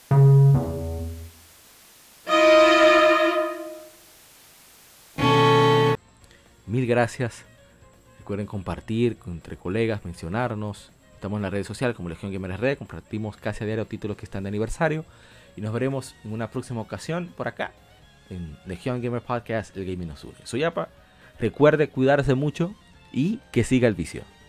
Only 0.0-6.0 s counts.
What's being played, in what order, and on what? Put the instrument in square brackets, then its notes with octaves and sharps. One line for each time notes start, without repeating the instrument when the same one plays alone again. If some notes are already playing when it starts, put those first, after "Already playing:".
[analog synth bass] C#3
E2
[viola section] E4 F4 D#5
[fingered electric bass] D#2 B2 [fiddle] C#4 A4